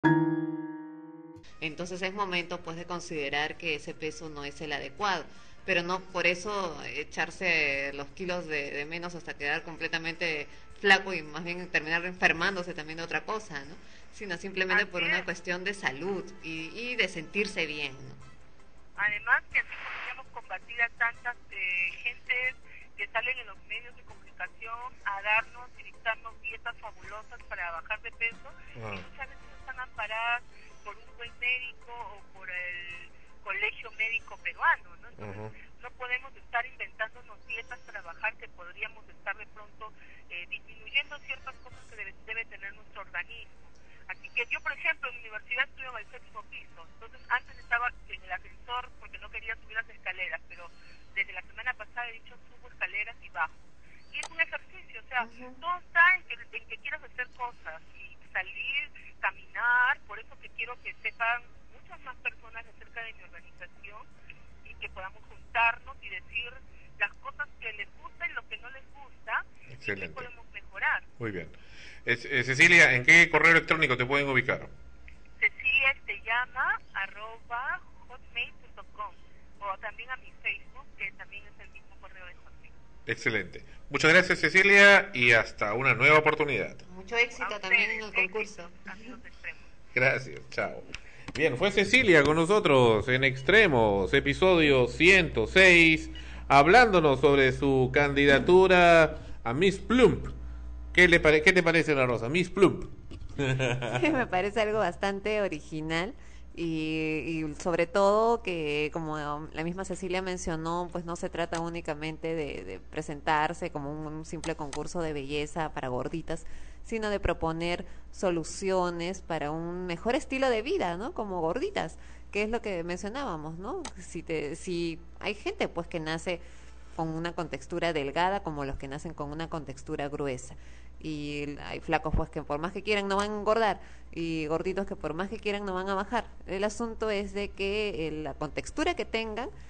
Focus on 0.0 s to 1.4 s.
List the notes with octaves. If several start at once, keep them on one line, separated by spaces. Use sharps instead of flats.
D#3 E3 A#5 G#6